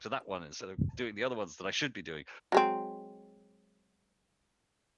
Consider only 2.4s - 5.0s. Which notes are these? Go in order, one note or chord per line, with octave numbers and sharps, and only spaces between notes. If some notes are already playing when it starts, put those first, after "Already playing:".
F#3 G#3 C4